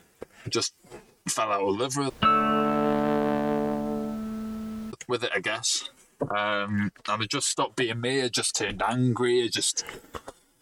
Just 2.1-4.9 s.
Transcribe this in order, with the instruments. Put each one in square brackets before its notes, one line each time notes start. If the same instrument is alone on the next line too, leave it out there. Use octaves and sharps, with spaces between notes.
[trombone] D3 [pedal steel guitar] A3 C#5 E6